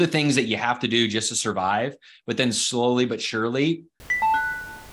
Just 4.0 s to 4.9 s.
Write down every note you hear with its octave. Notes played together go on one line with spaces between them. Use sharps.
B6
A5
F#6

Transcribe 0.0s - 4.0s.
the things that you have to do just to survive, but then slowly but surely